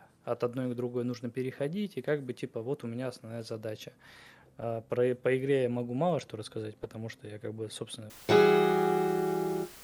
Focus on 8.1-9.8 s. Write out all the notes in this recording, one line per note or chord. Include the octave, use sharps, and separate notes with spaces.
E3 G3 F#4 G#4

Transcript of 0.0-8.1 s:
от одной к другой нужно переходить, и как бы типа вот у меня основная задача. А, про, по игре я могу мало что рассказать, потому что я как бы, собственно,